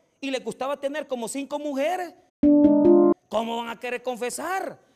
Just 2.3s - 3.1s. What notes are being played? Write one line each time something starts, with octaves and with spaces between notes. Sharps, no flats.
B3 D4
G#3 D#4
G#3 F4